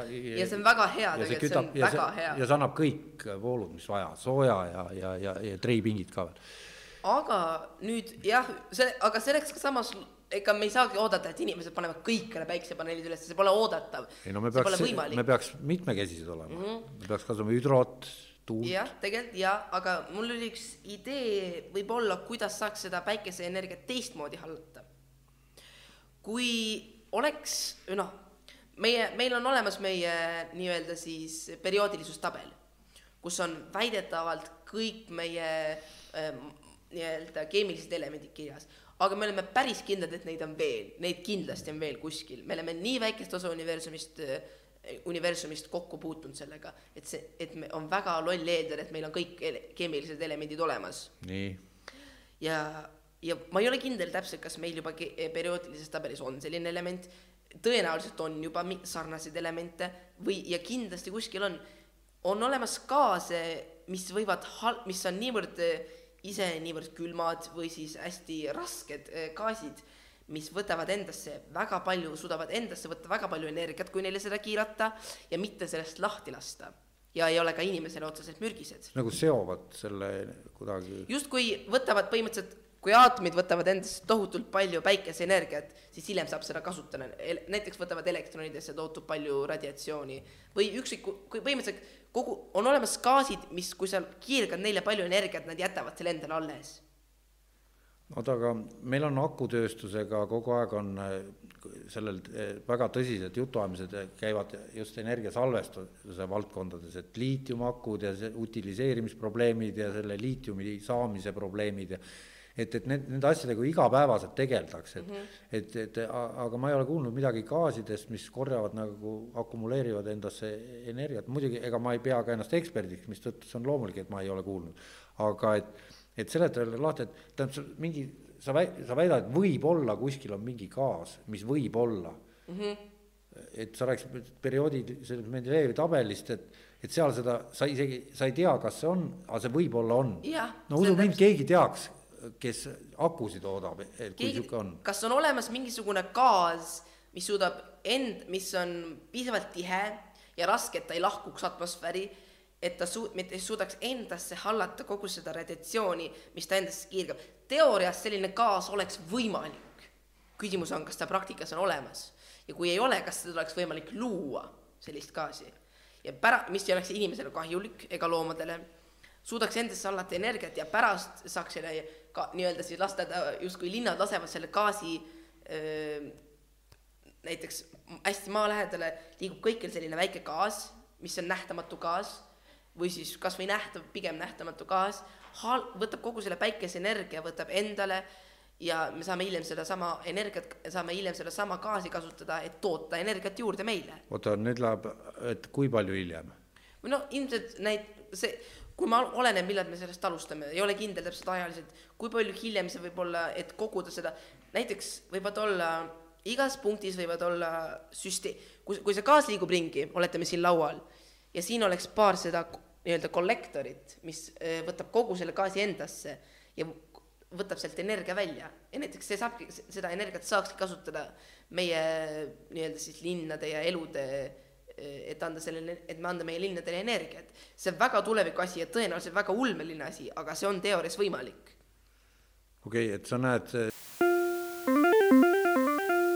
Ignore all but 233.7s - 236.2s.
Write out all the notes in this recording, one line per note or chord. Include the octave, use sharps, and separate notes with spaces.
F4
C4
D4
F4
A4
G4
C4
F4
G4
F4
C4
D4
G4
F4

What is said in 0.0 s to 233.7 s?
ja see on väga hea tegelikult, see on väga see, hea. ja see annab kõik voolud, mis vaja, sooja ja, ja, ja, ja treipingid ka veel. aga nüüd jah, see, aga selleks ka samas, ega me ei saagi oodata, et inimesed panevad kõikidele päiksepaneelid üles, see pole oodatav. ei no me peaks, me peaks mitmekesised olema mm, -hmm. me peaks kasutama hüdrot tuult. jah, tegelikult jah, aga mul oli üks idee võib-olla, kuidas saaks seda päikeseenergiat teistmoodi hallata. kui oleks, noh, meie, meil on olemas meie nii-öelda siis perioodilisuustabel, kus on väidetavalt kõik meie äh, nii-öelda keemilised elemendid kirjas, aga me oleme päris kindlad, et neid on veel, neid kindlasti on veel kuskil, me oleme nii väikest osa universumist universumist kokku puutunud sellega, et see, et me, on väga loll eeldada, et meil on kõik ele keemilised elemendid olemas. nii. ja, ja ma ei ole kindel täpselt, kas meil juba perioodilises tabelis on selline element, tõenäoliselt on juba sarnaseid elemente või, ja kindlasti kuskil on, on olemas gaase, mis võivad, mis on niivõrd ise niivõrd külmad või siis hästi rasked eh, gaasid mis võtavad endasse väga palju, suudavad endasse võtta väga palju energiat, kui neile seda kiirata ja mitte sellest lahti lasta. ja ei ole ka inimesele otseselt mürgised. nagu seovad selle kuidagi. justkui võtavad põhimõtteliselt kui aatomid võtavad endasse tohutult palju päikeseenergiat, siis hiljem saab seda kasutada, näiteks võtavad elektronidesse tohutult palju radiatsiooni või ükskõik, kui põhimõtteliselt kogu, on olemas gaasid, mis, kui sa kiirgad neile palju energiat, nad jätavad selle endale alles oota, aga meil on akutööstusega kogu aeg on äh, sellel äh, väga tõsised jutuajamised käivad just energiasalvestuse valdkondades, et liitiumakud ja see utiliseerimisprobleemid ja selle liitiumi saamise probleemid ja et, et need, nende asjadega igapäevaselt tegeldakse, et mm, -hmm. et, et aga ma ei ole kuulnud midagi gaasidest, mis korjavad nagu, akumuleerivad endasse energiat, muidugi ega ma ei pea ka ennast eksperdiks, mistõttu see on loomulik, et ma ei ole kuulnud, aga et et seleta jälle lahti, et tähendab, mingi, sa väi-, sa väidad, et võib-olla kuskil on mingi gaas, mis võib olla mm. -hmm. et sa rääkisid perioodi sellest Mendelejevi tabelist, et, et seal seda, sa isegi, sa ei tea, kas see on, aga see võib-olla on. no usu mind, keegi teaks, kes akusid toodab, et kui sihuke on. kas on olemas mingisugune gaas, mis suudab end, mis on piisavalt tihe ja raske, et ta ei lahkuks atmosfääri et ta su-, mitte suudaks endasse hallata kogu seda radiatsiooni, mis ta endasse kiirgab. teoorias selline gaas oleks võimalik. küsimus on, kas ta praktikas on olemas ja kui ei ole, kas seda oleks võimalik luua, sellist gaasi. ja pära-, mis ei oleks inimesele kahjulik ega loomadele, suudaks endasse hallata energiat ja pärast saaks selle ka nii-öelda siis lasta ta, justkui linnad lasevad selle gaasi öö, näiteks hästi maa lähedale liigub kõikjal selline väike gaas, mis on nähtamatu gaas või siis kasvõi nähtav, pigem nähtamatu gaas, võtab kogu selle päikeseenergia, võtab endale ja me saame hiljem sedasama energiat, saame hiljem sedasama gaasi kasutada, et toota energiat juurde meile. oota, nüüd läheb, et kui palju hiljem? no ilmselt näit-, see, kui ma, oleneb, millal me sellest alustame, ei ole kindel täpselt ajaliselt, kui palju hiljem see võib olla, et koguda seda, näiteks võivad olla igas punktis võivad olla süsteem, kui, kui see gaas liigub ringi, oletame siin laual ja siin oleks paar seda nii-öelda kollektorit, mis äh, võtab kogu selle gaasi endasse ja võtab sealt energia välja ja näiteks see saabki, seda energiat saakski kasutada meie nii-öelda siis linnade ja elude, äh, et anda sellele, et me anda meie linnadele energiat. see on väga tuleviku asi ja tõenäoliselt väga ulmeline asi, aga see on teoorias võimalik okei okay,, et sa näed,